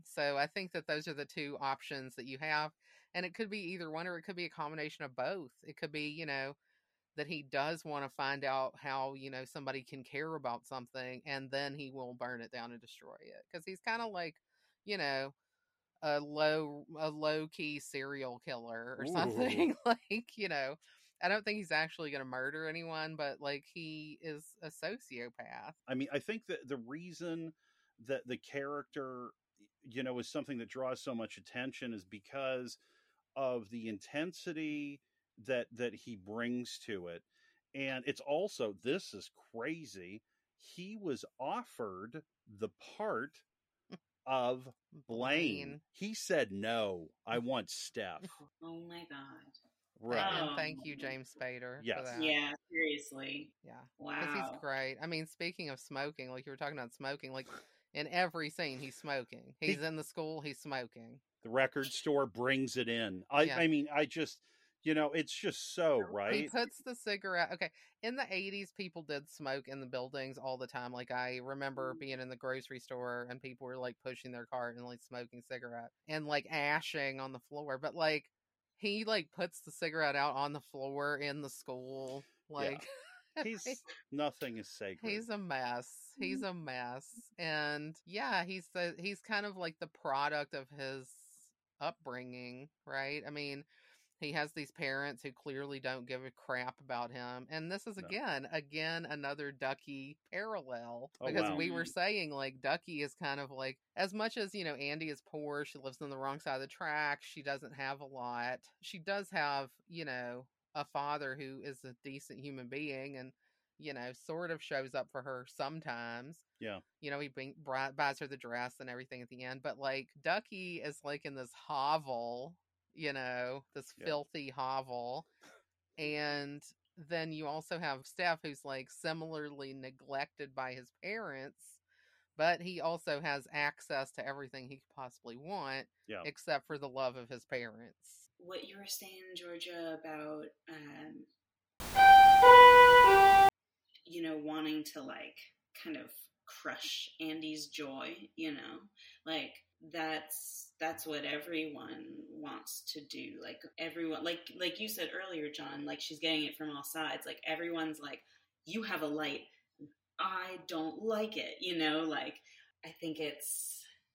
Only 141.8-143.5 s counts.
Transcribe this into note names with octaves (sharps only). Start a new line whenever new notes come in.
G5
B4
G4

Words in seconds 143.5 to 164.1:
you know wanting to like kind of crush Andie's joy, you know, like that's that's what everyone wants to do. Like everyone, like like you said earlier, John, like she's getting it from all sides. Like everyone's like, you have a light, I don't like it, you know. Like I think it's